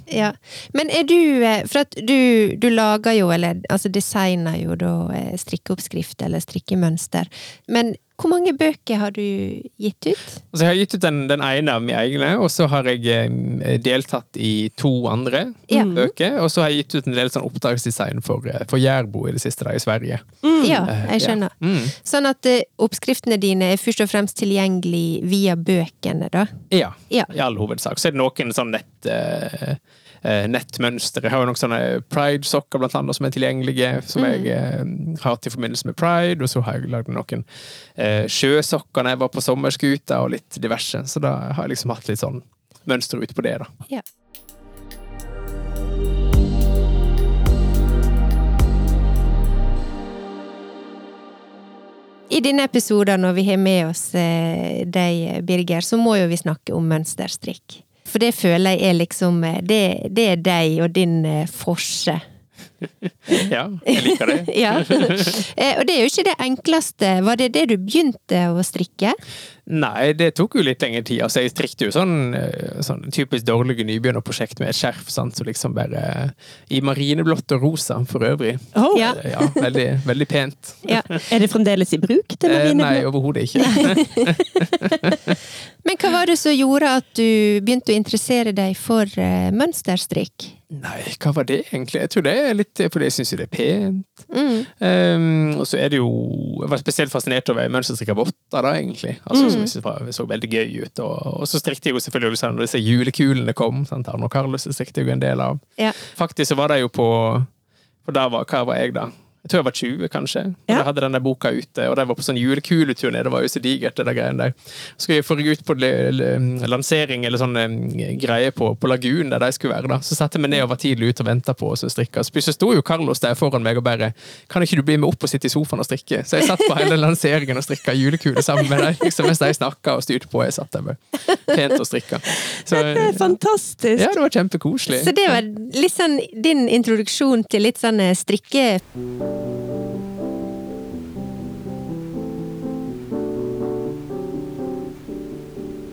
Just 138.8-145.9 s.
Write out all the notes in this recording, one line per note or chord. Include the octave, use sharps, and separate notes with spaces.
B2
G3 D4 A4 D5
B2
G3 D4 A4 D5
G3
C4 E4 A4 D5
G3
C4 E4 A4 D5
E2
C3 G3 C4
E2
C3 G3 C4
E3
A3 C4
E3
A3 C4
B2
A3 D4 F#4
B2
A3 D4 F#4
D3
F#3 C4 G4
D3
F#3 C4 G4
D3
F#3 A3 D4 G4
D3
F#3 A3 D4 G4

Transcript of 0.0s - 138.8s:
Ja. Men er du eh, For at du, du lager jo, eller altså designer jo da eh, strikkeoppskrift eller strikkemønster. Men Hvor mange bøker har du gitt ut? Altså, jeg har gitt ut den, den ene av mine egne, og så har jeg eh, deltatt i to andre Ja. bøker. Og så har jeg gitt ut en del sånn oppdragsdesign for, eh, for Jærbo i det siste, da, i Sverige. Ja, Eh, jeg skjønner. Ja. Mm. Sånn at oppskriftene dine er først og fremst tilgjengelig via bøkene, da? Ja, Ja. i all hovedsak. Så er det noen sånn nett, eh, eh, nettmønster. Jeg har jo noen sånne pride-sokker blant annet som er tilgjengelige, som Mm. jeg eh, har til forbindelse med pride. Og så har jeg lagd noen eh, sjøsokker når jeg var på sommerskuta, og litt diverse. Så da har jeg liksom hatt litt sånn mønster ut på det, da. Ja. I denne episoden, når vi har med oss deg, Birger, så må jo vi snakke om mønsterstrikk. For det føler jeg er liksom eh, Det, det er deg og din eh, forse. Ja, jeg liker det. Ja. Eh, og det er jo ikke det enkleste. Var det det du begynte å strikke? Nei, det tok jo litt lengre tid. Altså, jeg strikket jo sånn, eh, sånn typisk dårlige nybegynnerprosjekt med et skjerf, sant? så liksom bare eh, I marineblått og rosa for øvrig. Oh, Ja. Eh, Ja, veldig, veldig pent. Ja. Er det fremdeles i bruk? Det Eh, nei, overhodet ikke. Men hva var det som gjorde at du begynte å interessere deg for mønsterstrikk? Nei, hva var det egentlig? Jeg tror det er litt fordi jeg syns det er pent. Mm. Um, og så er det jo Jeg var spesielt fascinert over mønsterstrikka votter, da, egentlig. Altså, Som jeg synes var, så veldig gøy ut. Og, og så strikket jeg jo selvfølgelig også når disse julekulene kom. Sant? Arno Carlos strikket jeg jo en del av. Ja. Faktisk så var det jo på For der var, hva var jeg, da? Jeg tror jeg var 20, kanskje. Og Ja. Da hadde denne boka ute, og de var på sånn julekuleturné. Det var jo så digert, det greiene der. Så skulle jeg få ut på lansering eller sånn greie på, på Lagunen, der de skulle være. da. Så satte jeg meg ned og var tidlig ute og venta på oss og strikka. Så plutselig sto jo Carlos der foran meg og bare Kan ikke du bli med opp og sitte i sofaen og strikke? Så jeg satt på hele lanseringen og strikka julekule sammen med dem. Liksom, mens de snakka og styrte på. Jeg satt der bare pent og strikka. Så Det er fantastisk! ja, det var kjempekoselig. Så det var litt sånn din introduksjon til litt sånn eh,